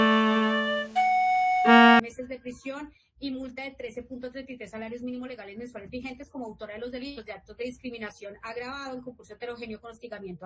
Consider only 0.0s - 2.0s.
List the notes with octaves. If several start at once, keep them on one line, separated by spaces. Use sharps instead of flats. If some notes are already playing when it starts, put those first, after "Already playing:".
Already playing: A3 D5
F#5
A#3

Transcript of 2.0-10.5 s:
meses de prisión y multa de 13.33 salarios mínimos legales mensuales vigentes como autora de los delitos de actos de discriminación agravado en concurso heterogéneo con hostigamiento